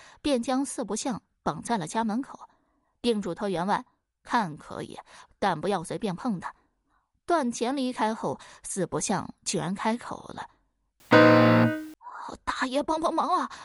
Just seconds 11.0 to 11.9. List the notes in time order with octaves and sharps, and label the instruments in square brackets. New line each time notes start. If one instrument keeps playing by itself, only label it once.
[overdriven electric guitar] A#2 C5 [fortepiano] D#4 B4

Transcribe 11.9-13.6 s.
：“大爷帮帮忙啊！